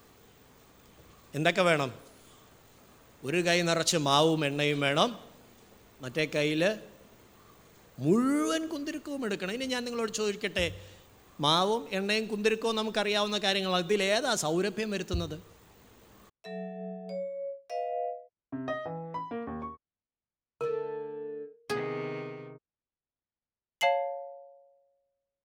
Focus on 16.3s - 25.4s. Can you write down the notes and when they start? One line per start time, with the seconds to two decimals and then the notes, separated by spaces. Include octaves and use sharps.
16.44 F#3 A4 E5
17.09 C#5
17.70 B4 D#5 F5
18.52 C3
18.68 D#5
18.86 E3
19.14 B5
19.31 A#3
19.47 D#2
19.62 C#6
20.61 D3 A3 D4 A#4
21.70 C3 D#3 B3 G#4
23.81 C#5 F5 A5 C7 F#7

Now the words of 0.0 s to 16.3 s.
എന്തൊക്കെ വേണം? ഒരു കൈ നിറച്ച് മാവും എണ്ണയും വേണം. മറ്റേ കയ്യിൽ മുഴുവൻ കുന്തിരുക്കവും എടുക്കണം. ഇനി ഞാൻ നിങ്ങളോട് ചോദിക്കട്ടെ മാവും എണ്ണയും കുന്തിരുക്കവും നമുക്കറിയാവുന്ന കാര്യങ്ങളാണ് ഇതിലേതാ സൗരഭ്യം വരുത്തുന്നത്?